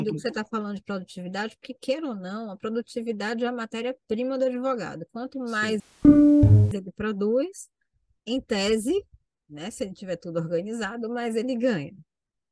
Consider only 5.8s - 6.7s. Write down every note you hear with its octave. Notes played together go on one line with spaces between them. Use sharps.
D4
G#2